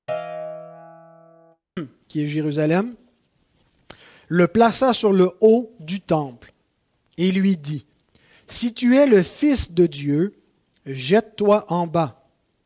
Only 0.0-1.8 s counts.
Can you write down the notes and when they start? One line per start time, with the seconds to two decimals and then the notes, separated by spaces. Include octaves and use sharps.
0.08 E3 D#5 F5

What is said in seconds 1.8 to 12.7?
qui est Jérusalem, le plaça sur le haut du temple et lui dit, Si tu es le Fils de Dieu, jette-toi en bas,